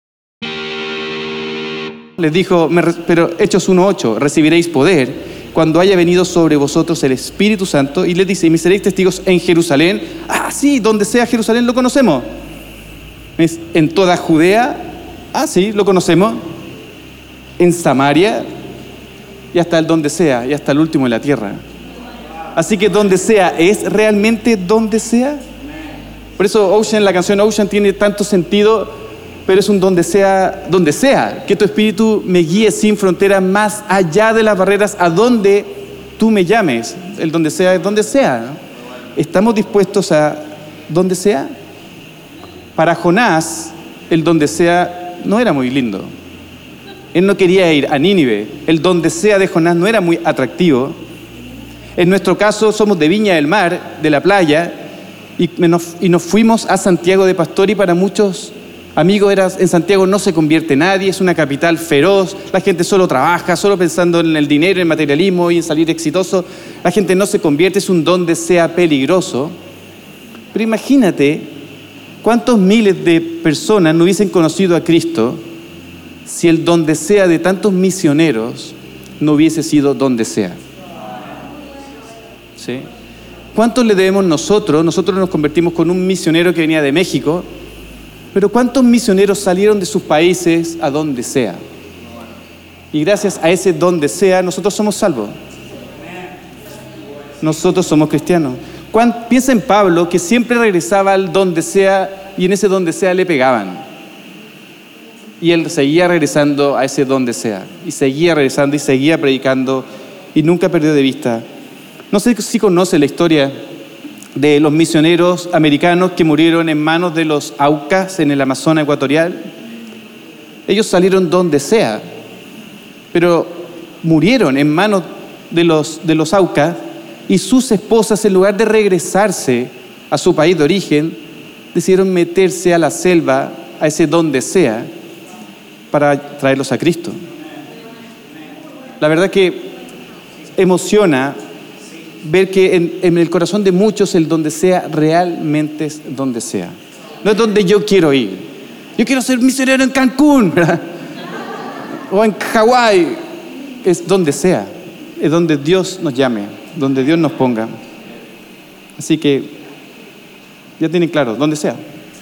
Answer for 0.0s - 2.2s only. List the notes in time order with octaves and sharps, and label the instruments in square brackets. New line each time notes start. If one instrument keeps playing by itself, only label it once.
[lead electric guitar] A#3 G4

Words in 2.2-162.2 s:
Les dijo, pero Hechos 1.8, recibiréis poder cuando haya venido sobre vosotros el Espíritu Santo. Y les dice, y me seréis testigos en Jerusalén. Ah, sí, donde sea Jerusalén lo conocemos. En toda Judea, ah, sí, lo conocemos. En Samaria y hasta el donde sea, y hasta el último de la tierra. Así que donde sea, ¿es realmente donde sea? Por eso Ocean, la canción Ocean tiene tanto sentido, pero es un donde sea, donde sea. Que tu espíritu me guíe sin frontera más allá de las barreras a donde tú me llames. El donde sea es donde sea. ¿Estamos dispuestos a donde sea? Para Jonás, el donde sea no era muy lindo. Él no quería ir a Nínive. El donde sea de Jonás no era muy atractivo. En nuestro caso somos de Viña del Mar, de la playa, y nos, fuimos a Santiago de Pastor y para muchos amigos era, en Santiago no se convierte nadie, es una capital feroz, la gente solo trabaja, solo pensando en el dinero, en materialismo y en salir exitoso, la gente no se convierte, es un donde sea peligroso. Pero imagínate cuántos miles de personas no hubiesen conocido a Cristo si el donde sea de tantos misioneros no hubiese sido donde sea. ¿Sí? ¿Cuántos le debemos nosotros? Nosotros nos convertimos con un misionero que venía de México, pero ¿cuántos misioneros salieron de sus países a donde sea? Y gracias a ese donde sea, nosotros somos salvos. Nosotros somos cristianos. ¿Cuán- Piensa en Pablo, que siempre regresaba al donde sea y en ese donde sea le pegaban. Y él seguía regresando a ese donde sea. Y seguía regresando y seguía predicando y nunca perdió de vista. No sé si conoce la historia de los misioneros americanos que murieron en manos de los Aucas en el Amazonas ecuatorial. Ellos salieron donde sea, pero murieron en manos de los, de los Aucas y sus esposas, en lugar de regresarse a su país de origen, decidieron meterse a la selva, a ese donde sea, para traerlos a Cristo. La verdad que emociona ver que en, el corazón de muchos el donde sea realmente es donde sea. No es donde yo quiero ir. Yo quiero ser misionero en Cancún ¿verdad? o en Hawái. Es donde sea. Es donde Dios nos llame, donde Dios nos ponga. Así que ya tienen claro, donde sea.